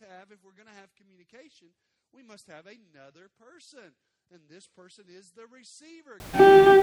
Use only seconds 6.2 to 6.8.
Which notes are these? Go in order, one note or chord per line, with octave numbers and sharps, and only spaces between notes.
G4